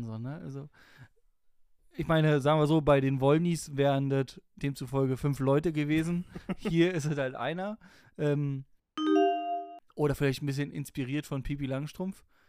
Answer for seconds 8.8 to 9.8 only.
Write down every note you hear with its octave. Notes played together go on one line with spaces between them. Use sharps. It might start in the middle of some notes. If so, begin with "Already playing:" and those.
D#4
G4
F5